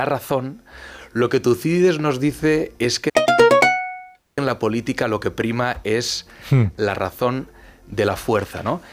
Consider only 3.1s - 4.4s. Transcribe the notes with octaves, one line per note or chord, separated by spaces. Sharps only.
D#5
F5
A#4
C#5
F#5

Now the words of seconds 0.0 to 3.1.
razón, lo que Tucídides nos dice es que